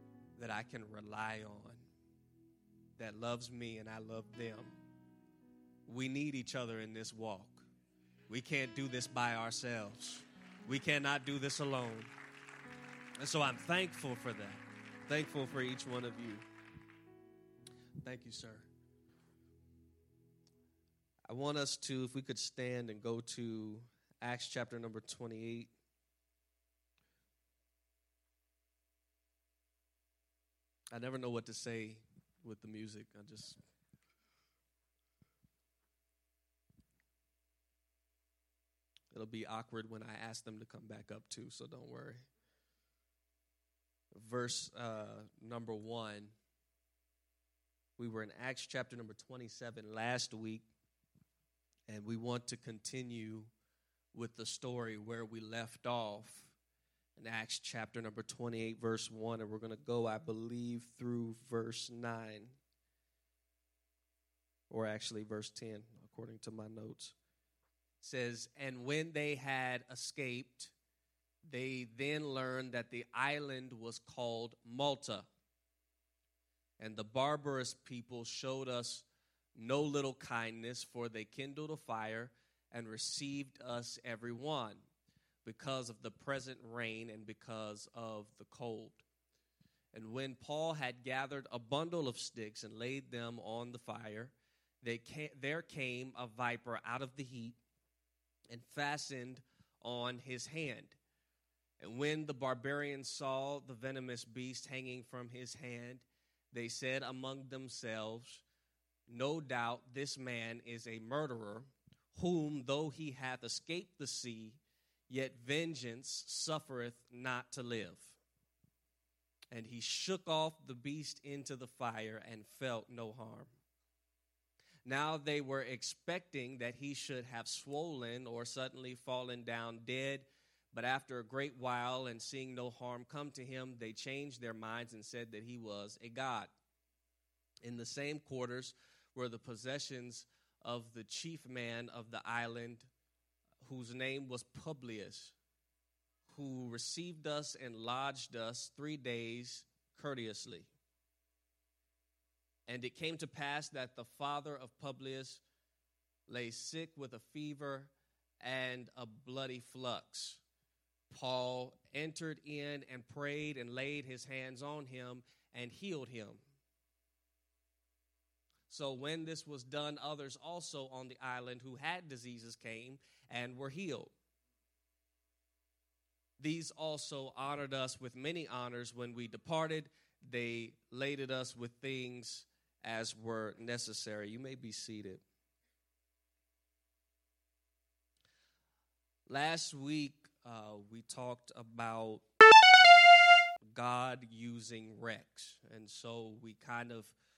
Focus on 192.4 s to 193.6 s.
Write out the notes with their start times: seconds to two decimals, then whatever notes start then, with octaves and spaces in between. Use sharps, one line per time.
192.41 A4
192.52 A5
192.63 F#5
192.73 F#5
192.84 F5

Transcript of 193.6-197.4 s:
God using wrecks. And so we kind of